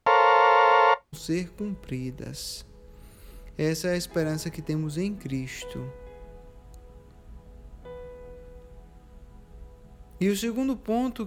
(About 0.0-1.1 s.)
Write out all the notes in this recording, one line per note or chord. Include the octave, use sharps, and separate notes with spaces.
A4 A#4 C5 C#5 F5